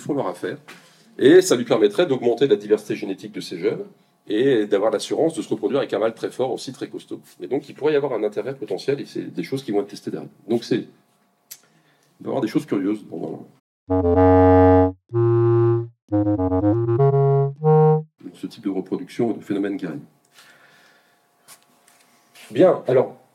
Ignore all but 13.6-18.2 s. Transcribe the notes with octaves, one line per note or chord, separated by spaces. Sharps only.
F#2
F2
F#2
A#2
G#2
G#2
F#2
F#2
G#2
A#2
A#2
C#3
C#3
D#3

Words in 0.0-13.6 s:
font leur affaire. Et ça lui permettrait d'augmenter la diversité génétique de ces jeunes et d'avoir l'assurance de se reproduire avec un mâle très fort, aussi très costaud. Et donc, il pourrait y avoir un intérêt potentiel, et c'est des choses qui vont être testées derrière. Donc, c'est, il va y avoir des choses curieuses dans,